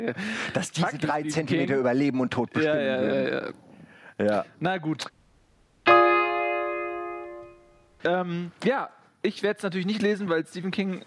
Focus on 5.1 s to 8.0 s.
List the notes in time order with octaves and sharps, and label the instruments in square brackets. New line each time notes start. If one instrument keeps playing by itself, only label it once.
[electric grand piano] F4 D5 D#6 [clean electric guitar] G#4